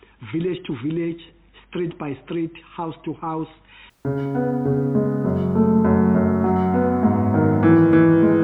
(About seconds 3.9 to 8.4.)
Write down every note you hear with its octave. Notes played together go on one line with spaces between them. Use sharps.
C#3
B3
C#3
G#3
F#2
A3
F#2
F#2
F#3
B3
G#2
D#3
E3
E3
G#3